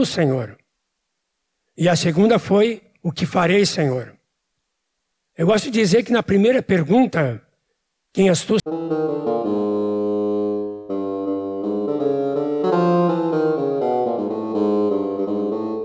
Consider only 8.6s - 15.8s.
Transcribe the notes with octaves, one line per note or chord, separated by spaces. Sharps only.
D#3
E3
D#3
D3
A#2
G#2
G2
G2
G#2
D3
C#3
D3
F#3
F3
E3
D#3
C#3
B2
A#2
G#2
A2
G#2
G2
G2
G#2
A2